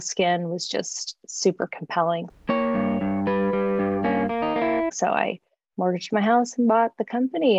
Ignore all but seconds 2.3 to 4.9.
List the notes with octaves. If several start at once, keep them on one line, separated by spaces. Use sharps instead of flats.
A#3 C#5
G2
G2
G3 B4
G3
G2
A#3 C#4
A#3
D#4
A#3
E4